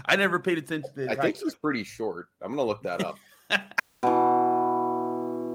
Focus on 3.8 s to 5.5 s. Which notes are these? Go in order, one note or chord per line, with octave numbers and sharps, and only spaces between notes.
B2 E3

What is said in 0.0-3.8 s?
I never paid attention to. I think he's pretty short. I'm gonna look that up.